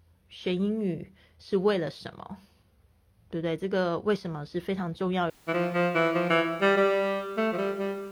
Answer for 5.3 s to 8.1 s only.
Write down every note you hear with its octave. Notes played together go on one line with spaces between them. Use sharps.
E3
F3
F3
E3
F3
E3
G3
G3
A3
F3
G3
G3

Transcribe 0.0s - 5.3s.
学英语是为了什么？对不对？这个为什么是非常重要？